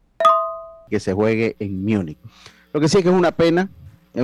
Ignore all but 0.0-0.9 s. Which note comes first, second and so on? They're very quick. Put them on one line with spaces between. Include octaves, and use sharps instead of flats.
E5 D#6 C6